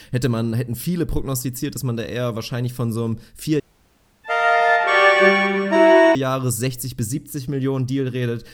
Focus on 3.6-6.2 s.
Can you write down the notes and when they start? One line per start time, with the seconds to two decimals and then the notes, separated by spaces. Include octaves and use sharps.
4.29 A#4 D#5 F5 A5
4.87 F#4 G4 D5 C#6
5.23 G3
5.72 E4 F#4 A#5